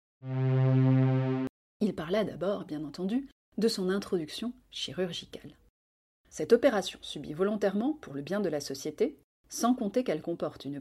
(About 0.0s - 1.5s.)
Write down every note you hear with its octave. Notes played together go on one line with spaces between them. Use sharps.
C3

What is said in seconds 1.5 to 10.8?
Il parla d'abord, bien entendu, de son introduction chirurgicale. Cette opération subie volontairement pour le bien de la société, sans compter qu'elle comporte une